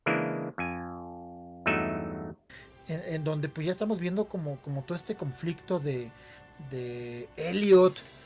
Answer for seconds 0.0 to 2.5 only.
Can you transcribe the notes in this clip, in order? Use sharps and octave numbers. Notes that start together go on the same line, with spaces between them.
C#3 E3 G#3 A#3 D4 E4
F2 G#5
E2 G2 F#3 A3 D#4 E5